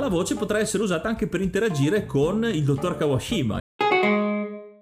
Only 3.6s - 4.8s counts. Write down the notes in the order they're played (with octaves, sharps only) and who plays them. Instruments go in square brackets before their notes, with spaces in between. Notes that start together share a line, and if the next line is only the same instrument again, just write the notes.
[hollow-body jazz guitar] G#4
F#4
G#3